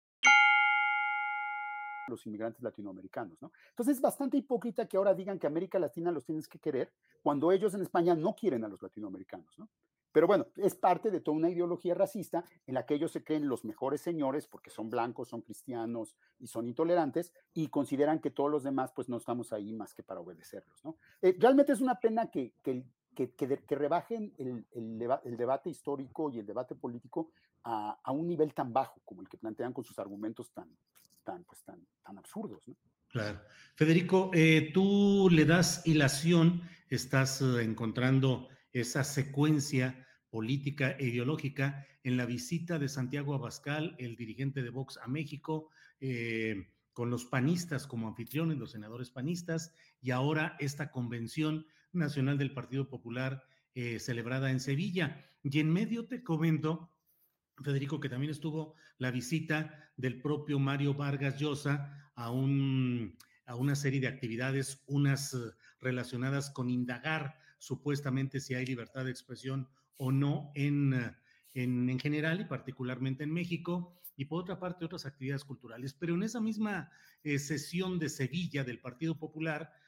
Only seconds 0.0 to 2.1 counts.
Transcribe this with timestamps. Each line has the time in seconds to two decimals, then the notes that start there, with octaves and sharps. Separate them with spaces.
0.23 G#5 F6 C7 C#7 F7 G7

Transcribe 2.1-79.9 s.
los inmigrantes latinoamericanos, ¿no? Entonces es bastante hipócrita que ahora digan que América Latina los tienes que querer cuando ellos en España no quieren a los latinoamericanos, ¿no? Pero bueno, es parte de toda una ideología racista en la que ellos se creen los mejores señores porque son blancos, son cristianos y son intolerantes y consideran que todos los demás pues no estamos ahí más que para obedecerlos. ¿no? Eh, realmente es una pena que, que, que, que rebajen el, el, debate histórico y el debate político a, a, un nivel tan bajo como el que plantean con sus argumentos tan, tan, pues, tan, tan absurdos. ¿no? Claro. Federico, eh, tú le das hilación, estás eh, encontrando esa secuencia política e ideológica en la visita de Santiago Abascal, el dirigente de Vox a México, eh, con los panistas como anfitriones, los senadores panistas, y ahora esta convención nacional del Partido Popular eh, celebrada en Sevilla. Y en medio te comento, Federico, que también estuvo la visita del propio Mario Vargas Llosa a un a una serie de actividades, unas uh, relacionadas con indagar supuestamente si hay libertad de expresión o no en, uh, en, en, general y particularmente en México, y por otra parte otras actividades culturales. Pero en esa misma eh, sesión de Sevilla del Partido Popular,